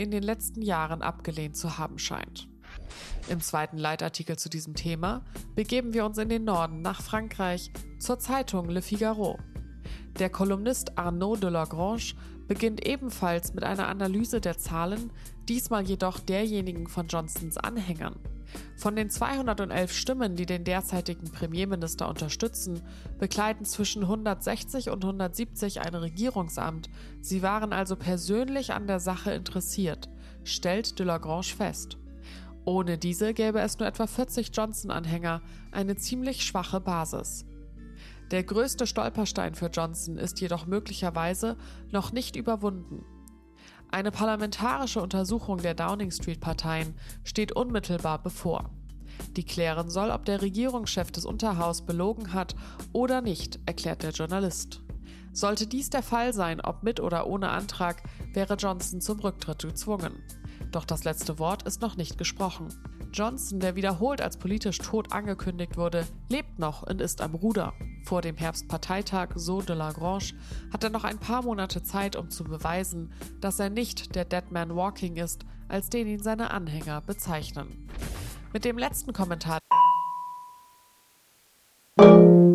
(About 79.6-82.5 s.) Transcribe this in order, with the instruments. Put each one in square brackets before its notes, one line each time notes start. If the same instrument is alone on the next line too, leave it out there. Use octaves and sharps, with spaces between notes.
[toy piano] B5 C6
[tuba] F3 [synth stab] G#3 [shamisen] A#4 D5